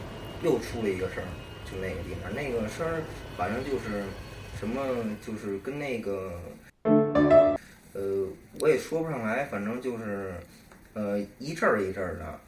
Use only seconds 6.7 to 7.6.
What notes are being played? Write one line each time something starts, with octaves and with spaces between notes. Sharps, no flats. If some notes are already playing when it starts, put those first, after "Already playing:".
D3 A3
D2 D5
E5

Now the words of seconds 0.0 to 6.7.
又出了一个声儿，就那个地方，那个声儿反正就是什么，就是跟那个，